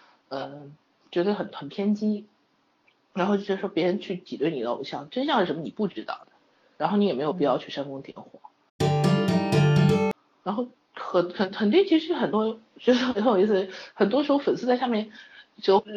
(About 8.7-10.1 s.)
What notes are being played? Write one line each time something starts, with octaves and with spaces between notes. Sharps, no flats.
D3 G4
G3 F4
G3 D#4
D3 F4
G3
A4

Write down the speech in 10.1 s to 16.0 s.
然后很很很多其实很多觉得很有意思，很多时候粉丝在下面就